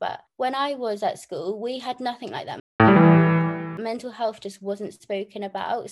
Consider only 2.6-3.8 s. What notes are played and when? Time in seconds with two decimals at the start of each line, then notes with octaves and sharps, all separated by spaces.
2.80 A2
2.88 G3
2.96 E3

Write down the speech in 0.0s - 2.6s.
But when I was at school, we had nothing like that.